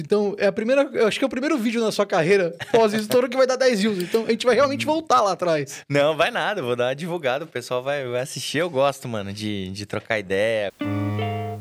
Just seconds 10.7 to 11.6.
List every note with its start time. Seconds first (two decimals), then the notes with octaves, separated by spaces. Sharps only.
10.81 G#2 D4
11.19 A4 F5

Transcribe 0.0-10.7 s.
Então, é a primeira. Eu acho que é o primeiro vídeo na sua carreira pós-estouro que vai dar 10 views. Então, a gente vai realmente voltar lá atrás. Não, vai nada. Vou dar uma divulgada. O pessoal vai, vai assistir. Eu gosto, mano, de, de trocar ideia.